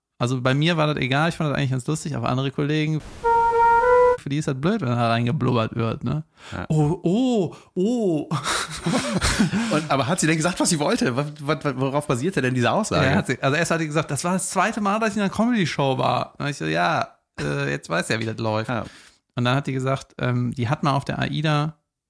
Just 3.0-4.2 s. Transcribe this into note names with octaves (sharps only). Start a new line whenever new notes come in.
A#4
A#4
B4